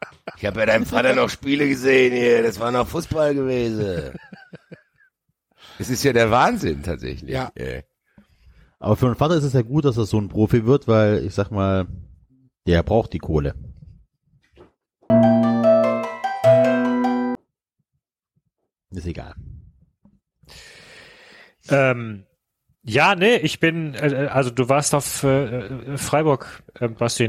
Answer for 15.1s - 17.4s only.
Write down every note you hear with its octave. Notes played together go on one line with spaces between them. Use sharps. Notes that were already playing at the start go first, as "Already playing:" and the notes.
Already playing: A#2 A#3 E4
G5
D5
E5
C5
B5
G5
B2 B3 E5
C5
B5
G5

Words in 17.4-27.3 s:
Ist egal. Ähm, ja, nee, ich bin, äh, also du warst auf äh, äh, Freiburg, äh, Basti.